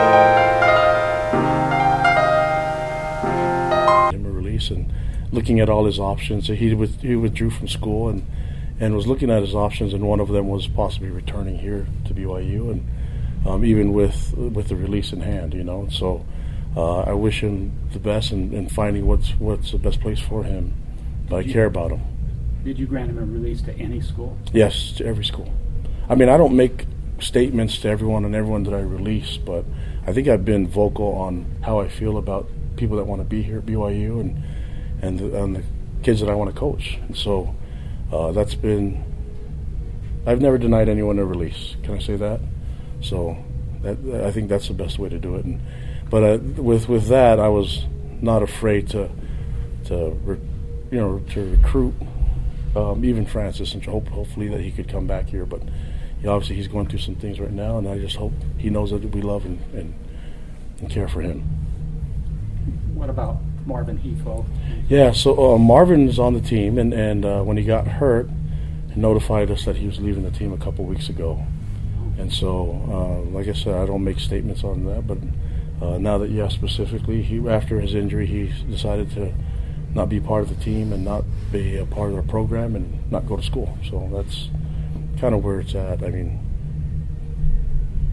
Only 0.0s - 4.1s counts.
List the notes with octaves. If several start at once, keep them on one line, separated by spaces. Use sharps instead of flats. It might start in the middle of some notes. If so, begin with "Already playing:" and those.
Already playing: A2 F3 A4 A#4 C5 D#5 G5
G5
F5
F5
D#5
F5
C3 D#3
F5
G5
G5
F5
D#5
C3 F3
D#5
C6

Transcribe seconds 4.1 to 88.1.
him a release. And looking at all his options, he with, he withdrew from school and and was looking at his options, and one of them was possibly returning here to BYU, and um, even with with the release in hand, you know. So uh, I wish him the best in, in finding what's what's the best place for him. But I care about him. Did you grant him a release to any school? Yes, to every school. I mean, I don't make statements to everyone and everyone that I release, but I think I've been vocal on how I feel about people that want to be here at BYU and and the, and the kids that I want to coach. And so uh, that's been. I've never denied anyone a release. Can I say that? So that I think that's the best way to do it. And but uh, with with that, I was not afraid to to re, you know to recruit um, even Francis and hope hopefully that he could come back here. But obviously he's going through some things right now, and I just hope he knows that we love and, and, and care for him. What about Marvin Efo? Yeah, so uh, Marvin is on the team, and and uh, when he got hurt, he notified us that he was leaving the team a couple weeks ago. And so, uh, like I said, I don't make statements on that, but uh, now that you asked specifically, he after his injury, he decided to not be part of the team and not be a part of the program and not go to school. So that's kind of where it's at. I mean,